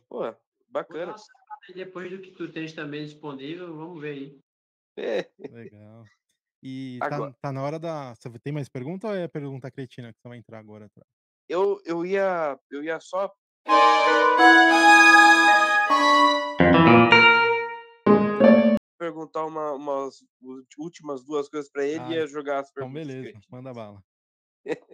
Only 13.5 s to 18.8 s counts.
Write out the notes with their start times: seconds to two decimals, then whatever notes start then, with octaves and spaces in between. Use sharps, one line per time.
13.69 D#4 A#4 D5 G#5 C6
14.07 B4
14.39 E4 F#5 G#6
14.71 G#5 D#6
15.48 D#5
15.90 D4 B5 C#6
16.60 F2
16.74 E3
16.87 A#2
17.12 A#4
18.06 G#3
18.40 A3 A#3 C#5 D5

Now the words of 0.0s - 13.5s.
Pô, bacana. Nossa, depois do que tu tens também disponível, vamos ver aí. É. Legal. E tá, tá, na hora da. Você tem mais pergunta ou é pergunta cretina que você vai entrar agora? Eu, eu, ia, eu ia só